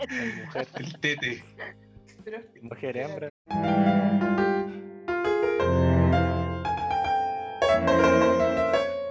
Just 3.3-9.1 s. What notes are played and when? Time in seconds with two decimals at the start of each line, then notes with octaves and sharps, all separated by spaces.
3.50 G#2 E3 G3 G#5
3.64 F5
3.68 G5
3.86 F5
4.21 F4
4.38 G4
5.08 F4
5.24 G#4
5.43 A#4
5.60 F2 C3 E3 C5
6.12 F5
6.65 G#5
6.77 G#5
6.91 G5
7.04 G5
7.62 C#5
7.69 F2 E3 A#3 C#4 E4 E5
7.87 C5
7.99 A#4
8.04 C5
8.22 C5
8.40 E5
8.57 E5
8.73 C#5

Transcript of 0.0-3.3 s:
Es mujer, El tete. Pero mujer hembra.